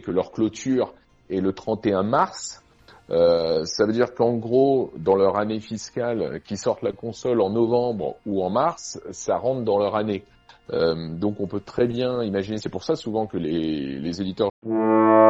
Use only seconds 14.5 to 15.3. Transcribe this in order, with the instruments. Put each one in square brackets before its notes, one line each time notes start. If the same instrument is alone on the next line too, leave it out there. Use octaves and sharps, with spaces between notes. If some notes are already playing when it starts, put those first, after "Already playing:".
[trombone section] A2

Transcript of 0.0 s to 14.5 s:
que leur clôture est le 31 mars. Euh, ça veut dire qu'en gros, dans leur année fiscale, qui sortent la console en novembre ou en mars, ça rentre dans leur année. Euh, donc on peut très bien imaginer, c'est pour ça souvent que les, les éditeurs